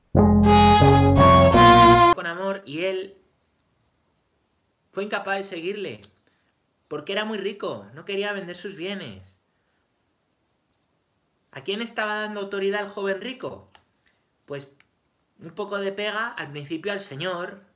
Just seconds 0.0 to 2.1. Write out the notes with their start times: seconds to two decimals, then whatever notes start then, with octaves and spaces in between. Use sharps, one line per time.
0.15 F1 G#2 G#3
0.46 G#4
0.80 F#1 C#3
1.17 C2 F2 C#5
1.54 B1 A#2 F4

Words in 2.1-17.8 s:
con amor y él fue incapaz de seguirle, porque era muy rico, no quería vender sus bienes. ¿A quién estaba dando autoridad el joven rico? Pues un poco de pega al principio al Señor,